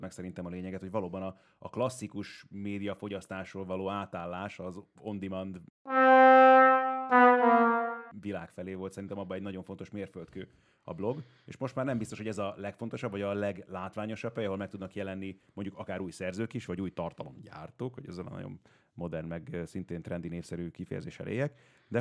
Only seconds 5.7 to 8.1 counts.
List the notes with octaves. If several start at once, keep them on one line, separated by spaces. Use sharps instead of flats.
C4
B3
A#3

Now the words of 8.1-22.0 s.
világ felé volt. Szerintem abban egy nagyon fontos mérföldkő a blog, és most már nem biztos, hogy ez a legfontosabb, vagy a leglátványosabb hely, ahol meg tudnak jelenni mondjuk akár új szerzők is, vagy új tartalomgyártók, hogy ezzel a nagyon modern, meg szintén trendi népszerű kifejezés éljek, de